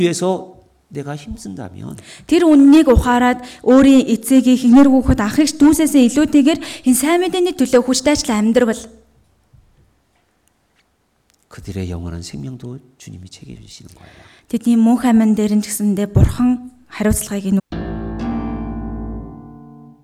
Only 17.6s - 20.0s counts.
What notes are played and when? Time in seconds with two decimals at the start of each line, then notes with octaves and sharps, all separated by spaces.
17.72 A1 G2
18.19 D3 A#3 G5